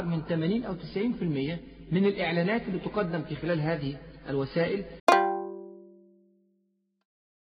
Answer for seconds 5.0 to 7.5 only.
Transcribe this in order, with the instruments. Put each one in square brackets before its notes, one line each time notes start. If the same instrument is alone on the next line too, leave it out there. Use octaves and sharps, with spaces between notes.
[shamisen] G3 F4